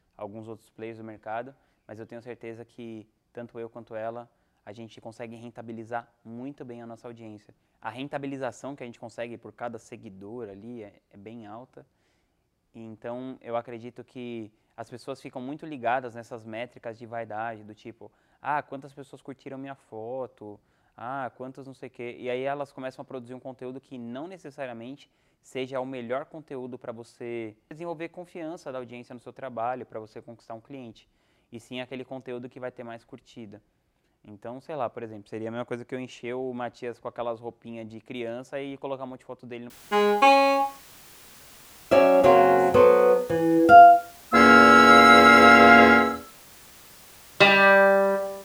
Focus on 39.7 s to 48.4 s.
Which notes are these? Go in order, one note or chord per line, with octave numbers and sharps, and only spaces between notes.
G#3
C#4
F#3 C#4 D5 E5
F#2 C#3 F#3 A#3 C4 F#4
F#3 B3 A4 C5
E3
F5
E2 A#2 A#3 C#4 F5 E6
G3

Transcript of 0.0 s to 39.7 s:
alguns outros players do mercado, mas eu tenho certeza que tanto eu quanto ela, a gente consegue rentabilizar muito bem a nossa audiência. A rentabilização que a gente consegue por cada seguidor ali é, é bem alta. Então, eu acredito que as pessoas ficam muito ligadas nessas métricas de vaidade, do tipo, ah, quantas pessoas curtiram minha foto, ah, quantas não sei o quê. E aí elas começam a produzir um conteúdo que não necessariamente seja o melhor conteúdo para você desenvolver confiança da audiência no seu trabalho, para você conquistar um cliente. E sim aquele conteúdo que vai ter mais curtida. Então, sei lá, por exemplo, seria a mesma coisa que eu encher o Matias com aquelas roupinhas de criança e colocar um monte de foto dele no